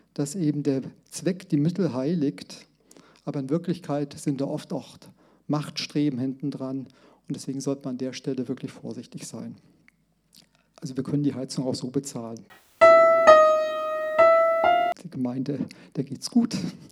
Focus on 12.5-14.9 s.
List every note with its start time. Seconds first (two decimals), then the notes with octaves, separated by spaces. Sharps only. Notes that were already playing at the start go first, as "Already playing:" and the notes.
12.81 E5
13.27 D#5
14.18 E5
14.64 F5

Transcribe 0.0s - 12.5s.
dass eben der Zweck die Mittel heiligt, aber in Wirklichkeit sind da oft auch Machtstreben hinten dran und deswegen sollte man an der Stelle wirklich vorsichtig sein. Also wir können die Heizung auch so bezahlen.